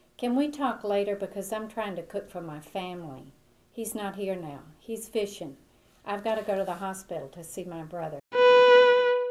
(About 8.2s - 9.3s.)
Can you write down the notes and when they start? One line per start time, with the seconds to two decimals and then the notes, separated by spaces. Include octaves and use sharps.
8.35 B4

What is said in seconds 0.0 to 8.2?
Can we talk later because I'm trying to cook for my family? He's not here now. He's fishing. I've got to go to the hospital to see my brother.